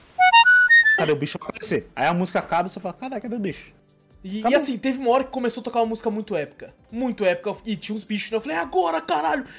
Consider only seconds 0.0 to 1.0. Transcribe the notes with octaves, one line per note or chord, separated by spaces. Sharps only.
F#5
A#5
F#6
A#6
A6